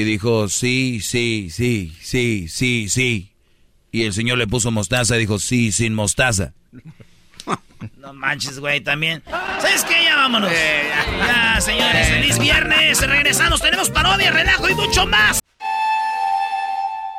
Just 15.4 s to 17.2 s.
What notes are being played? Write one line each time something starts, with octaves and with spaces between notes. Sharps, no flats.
G5 A5